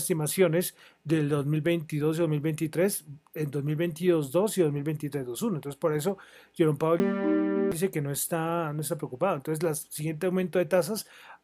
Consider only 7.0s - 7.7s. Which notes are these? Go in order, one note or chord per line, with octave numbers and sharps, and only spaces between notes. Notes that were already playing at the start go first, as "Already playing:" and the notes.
Already playing: G3 A#3
D#4
A#3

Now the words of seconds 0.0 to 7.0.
estimaciones del 2022 y 2023, en 2022 2 y 2023 2 1, entonces por eso Jerome Powell